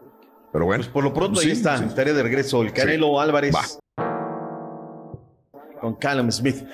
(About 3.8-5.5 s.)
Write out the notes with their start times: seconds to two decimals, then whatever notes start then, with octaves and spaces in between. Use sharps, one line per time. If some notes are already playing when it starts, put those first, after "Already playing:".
3.98 D#3 E3 F#3 A3 A#3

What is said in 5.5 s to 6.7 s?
con Callum Smith.